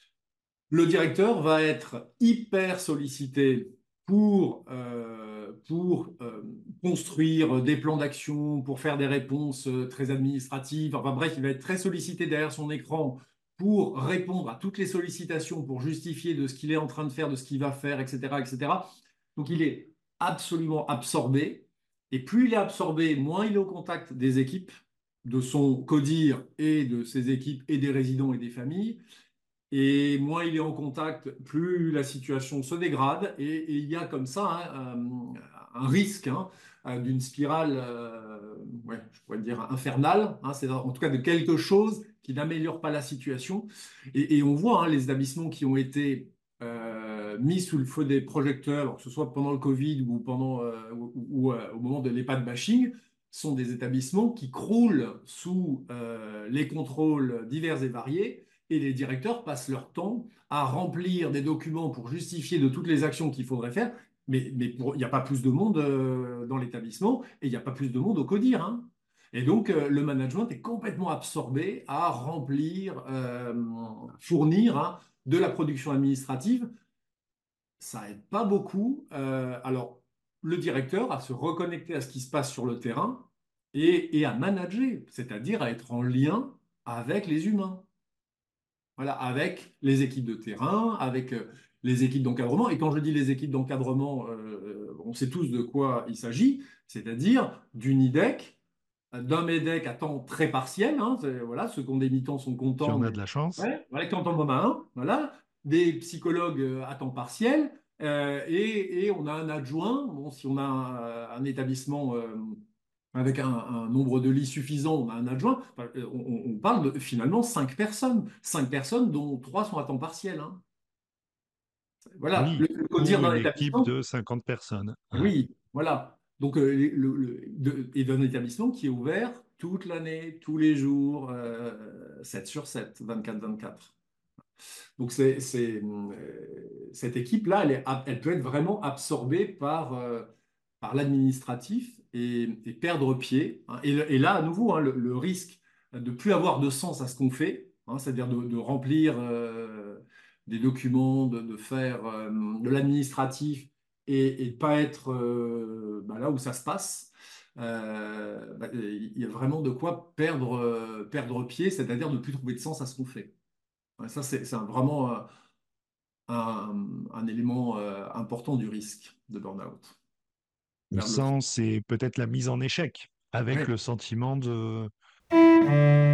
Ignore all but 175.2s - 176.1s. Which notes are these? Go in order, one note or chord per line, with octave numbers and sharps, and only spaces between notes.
E4
D3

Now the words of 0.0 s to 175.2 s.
Le directeur va être hyper sollicité pour, euh, euh, construire des plans d'action, pour faire des réponses très administratives. Enfin bref, il va être très sollicité derrière son écran pour répondre à toutes les sollicitations, pour justifier de ce qu'il est en train de faire, de ce qu'il va faire, etc., etc. Donc il est absolument absorbé. Et plus il est absorbé, moins il est au contact des équipes, de son codir et de ses équipes et des résidents et des familles. Et moins il est en contact, plus la situation se dégrade. Et, il y a comme ça hein, euh, un, risque hein, euh, d'une spirale, euh, je pourrais dire infernale. Hein. c'est en tout cas de quelque chose qui n'améliore pas la situation. Et, on voit les établissements qui ont été mis sous le feu des projecteurs, que ce soit pendant le Covid ou, pendant, ou, euh, au moment de l'EHPAD bashing, sont des établissements qui croulent sous les contrôles divers et variés et les directeurs passent leur temps à remplir des documents pour justifier de toutes les actions qu'il faudrait faire. Mais, il n'y a pas plus de monde dans l'établissement et il n'y a pas plus de monde au CODIR. Hein. Et donc, le management est complètement absorbé à remplir, fournir hein, de la production administrative ça aide pas beaucoup. Euh, alors, le directeur à se reconnecter à ce qui se passe sur le terrain et, à manager, c'est-à-dire à être en lien avec les humains. Voilà, avec les équipes de terrain, avec euh, les équipes d'encadrement. Et quand je dis les équipes d'encadrement, euh, on sait tous de quoi il s'agit, c'est-à-dire d'une IDEC, d'un MEDEC à temps très partiel. Hein, voilà, ceux qui ont des mi-temps sont contents. Si on a de la chance. Ouais, voilà, quand on en a un, voilà, des psychologues euh, à temps partiel, euh, et, on a un adjoint. Bon, si on a un, établissement euh, avec un, nombre de lits suffisant, on a un adjoint. On, parle de finalement cinq personnes, cinq personnes dont trois sont à temps partiel. Hein. Voilà, le, dire dans équipe de 50 personnes. Oui, voilà. Donc, et d'un établissement qui est ouvert toute l'année, tous les jours, 7 sur 7, 24-24. Donc, c'est, euh, cette équipe-là, elle, elle, peut être vraiment absorbée par, euh, par l'administratif et, perdre pied. Hein. Et, là, à nouveau, hein, le, risque de plus avoir de sens à ce qu'on fait, hein, c'est-à-dire de, remplir euh, des documents, de, faire de l'administratif et, de pas être bah, là où ça se passe. Bah, il y a vraiment de quoi perdre, perdre pied, c'est-à-dire de ne plus trouver de sens à ce qu'on fait ça, c'est vraiment euh, un, élément euh, important du risque de burn-out. Le sens, c'est peut-être la mise en échec, avec le sentiment de